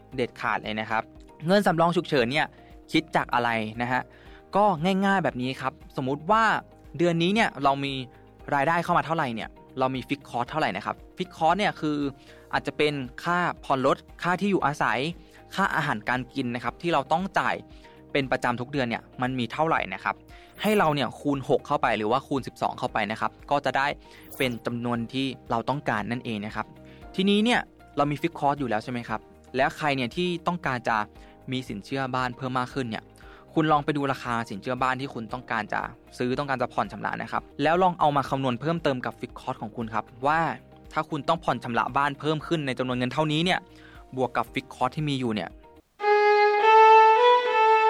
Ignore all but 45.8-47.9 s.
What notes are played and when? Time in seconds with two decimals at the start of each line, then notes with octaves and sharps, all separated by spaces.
46.01 G#4
46.60 A4
47.18 B4
47.48 A4